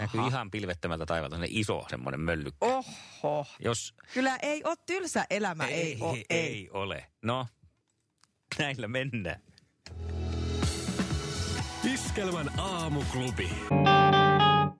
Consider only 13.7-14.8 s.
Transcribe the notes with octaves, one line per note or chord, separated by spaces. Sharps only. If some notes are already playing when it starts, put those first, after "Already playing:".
Already playing: F#2 D3 G3 A#3 C#4
G4
G4
G#4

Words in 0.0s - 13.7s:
Näkyy ihan pilvettömältä taivalta semmoinen iso semmoinen möllykkä. Oho. Jos Kyllä ei ole tylsä elämä, ei, ei, ole, ei. ei ole. No, näillä mennään. Iskelmän aamuklubi.